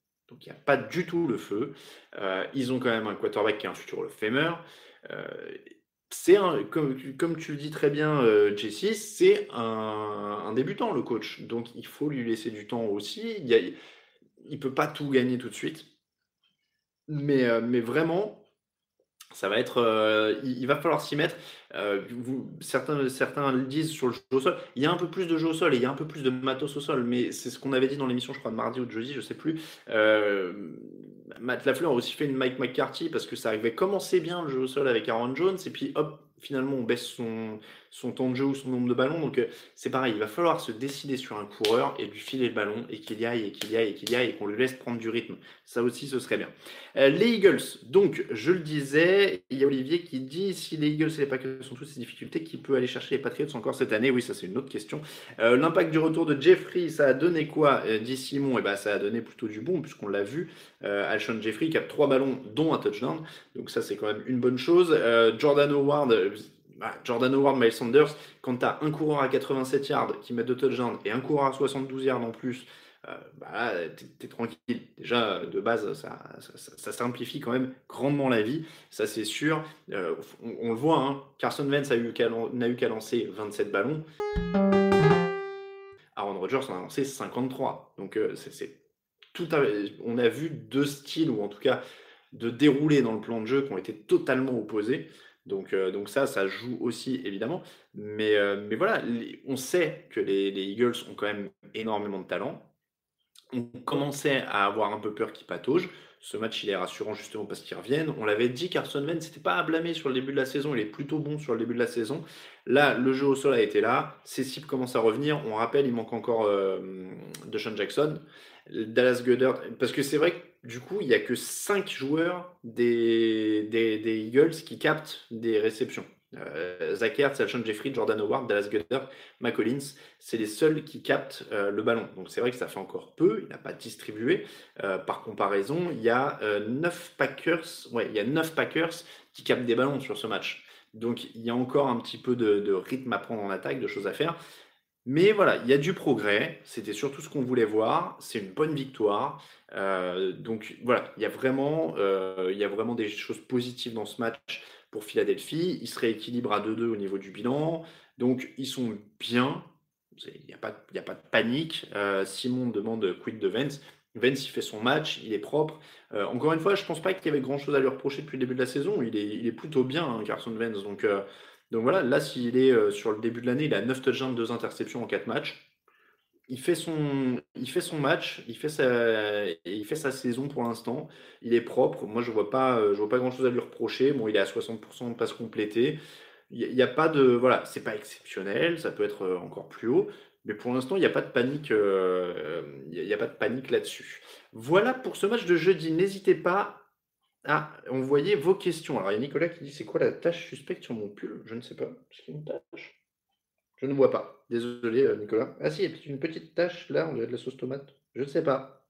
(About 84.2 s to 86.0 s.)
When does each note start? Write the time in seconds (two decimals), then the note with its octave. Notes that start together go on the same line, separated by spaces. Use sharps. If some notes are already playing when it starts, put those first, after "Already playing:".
Already playing: G#4
84.36 F3
84.54 G3
84.72 G4
84.92 G4
84.99 D#3 G#4
85.10 F3 G4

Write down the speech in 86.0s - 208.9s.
Aaron Rodgers en a lancé 53. Donc euh, on a vu deux styles, ou en tout cas de dérouler dans le plan de jeu qui ont été totalement opposés. Donc, euh, donc ça, ça joue aussi évidemment. Mais, euh, mais voilà, on sait que les, les, Eagles ont quand même énormément de talent. On commençait à avoir un peu peur qu'ils pataugent. Ce match, il est rassurant justement parce qu'ils reviennent. On l'avait dit, Carson Wentz, c'était pas à blâmer sur le début de la saison. Il est plutôt bon sur le début de la saison. Là, le jeu au sol a été là. Ses cibles commencent à revenir. On rappelle, il manque encore euh, de Sean Jackson. Dallas Goddard, parce que c'est vrai que du coup, il n'y a que 5 joueurs des, des, Eagles qui captent des réceptions. Euh, Zach Ertz, Jeffrey, Jordan Howard, Dallas Goddard, McCollins, c'est les seuls qui captent euh, le ballon. Donc c'est vrai que ça fait encore peu, il n'a pas distribué. Euh, par comparaison, il y a 9 Packers, ouais, il y a 9 Packers qui captent des ballons sur ce match. Donc il y a encore un petit peu de rythme à prendre en attaque, de choses à faire. Mais voilà, il y a du progrès. C'était surtout ce qu'on voulait voir. C'est une bonne victoire. Euh, donc voilà, il y, a vraiment, euh, il y a vraiment des choses positives dans ce match pour Philadelphie. Ils se rééquilibrent à 2-2 au niveau du bilan. Donc ils sont bien. Il n'y a, pas, a pas de panique. Euh, Simon demande quid de Vence. Vence, il fait son match, il est propre. encore une fois, je ne pense pas qu'il y avait grand-chose à lui reprocher depuis le début de la saison. Il est, il est plutôt bien, hein, Carson Vence. Donc donc voilà, là, s'il est euh, sur le début de l'année, il a 9 touchdowns, 2 interceptions en 4 matchs. Il fait son, match, il fait, sa, saison pour l'instant. Il est propre. Moi, je vois pas, euh, pas grand chose à lui reprocher. Bon, il est à 60% de passes complétées. Il n'y a, pas de, voilà, c'est pas exceptionnel. Ça peut être euh, encore plus haut. Mais pour l'instant, il n'y a pas de panique, il n'y a pas de panique là-dessus. Voilà pour ce match de jeudi. N'hésitez pas ah, envoyez vos questions. Alors, il y a Nicolas qui dit c'est quoi la tâche suspecte sur mon pull? Je ne sais pas. Est-ce qu'il y a une tâche? Je ne vois pas. Désolé, euh, Nicolas. Ah, si, il y a une petite tâche là, on dirait de la sauce tomate. Je ne sais pas.